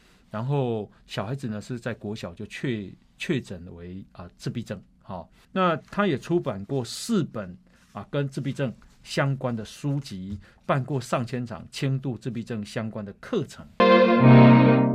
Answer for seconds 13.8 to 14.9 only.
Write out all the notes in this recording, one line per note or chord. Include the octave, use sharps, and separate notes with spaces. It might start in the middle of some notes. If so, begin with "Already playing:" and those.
Already playing: G3 A#3 F4 C5
C3 G3 A#3 D#4